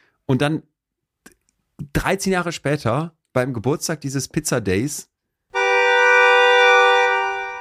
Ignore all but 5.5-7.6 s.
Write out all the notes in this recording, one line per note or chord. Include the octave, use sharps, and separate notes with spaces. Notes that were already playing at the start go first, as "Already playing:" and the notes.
G4 B4 A#5 D6